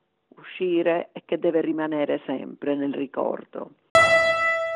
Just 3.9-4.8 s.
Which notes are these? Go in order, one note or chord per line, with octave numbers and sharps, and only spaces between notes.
E5